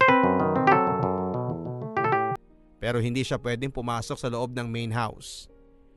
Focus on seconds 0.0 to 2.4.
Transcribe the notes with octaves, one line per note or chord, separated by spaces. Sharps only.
C5
C4 B4
F#2
D#3
C4
G4
F#3 A4
F#2
F#2
F#3
B2
E2
B2
A3
A2 G4
A4
A2 G4